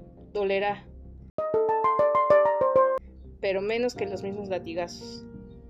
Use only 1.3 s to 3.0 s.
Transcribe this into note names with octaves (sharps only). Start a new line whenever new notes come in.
D#5
A4
A5
C6
D5
C6
D5
A#5
C5
C5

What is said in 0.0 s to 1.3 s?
Dolerá,